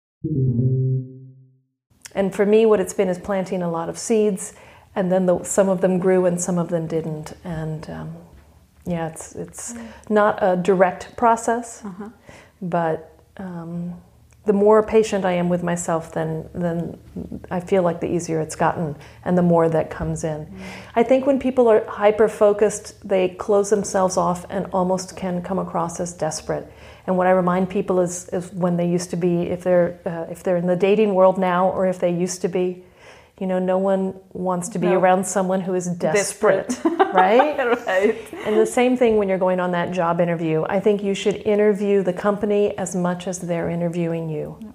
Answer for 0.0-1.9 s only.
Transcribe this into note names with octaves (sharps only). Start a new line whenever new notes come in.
D#3
C3
A#2
C3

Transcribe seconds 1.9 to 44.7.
and for me what it's been is planting a lot of seeds and then the, some of them grew and some of them didn't. And um, yeah it's it's not a direct process but um, the more patient I am with myself, then then I feel like the easier it's gotten, and the more that comes in. I think when people are hyper focused, they close themselves off and almost can come across as desperate. And what I remind people is, is when they used to be, if they're uh, if they're in the dating world now, or if they used to be, you know, no one wants to be No. around someone who is desperate, Desperate. right? right. And the same thing when you're going on that job interview. I think you should interview the company as much as they're interviewing you.